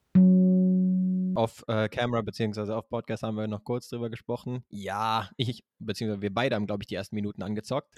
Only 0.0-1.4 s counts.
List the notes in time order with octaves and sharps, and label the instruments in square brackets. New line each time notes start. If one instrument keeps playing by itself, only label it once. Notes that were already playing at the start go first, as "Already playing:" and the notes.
[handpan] F#3